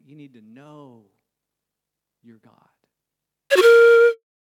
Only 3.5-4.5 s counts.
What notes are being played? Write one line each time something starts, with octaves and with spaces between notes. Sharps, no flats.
C#5
F#4
A#4